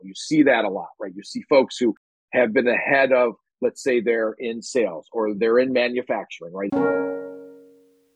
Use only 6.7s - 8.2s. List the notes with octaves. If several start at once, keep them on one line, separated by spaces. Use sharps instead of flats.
C#4 A#4